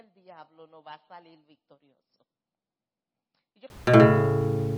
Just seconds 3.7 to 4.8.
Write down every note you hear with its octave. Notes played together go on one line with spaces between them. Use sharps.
B2
A2
C#3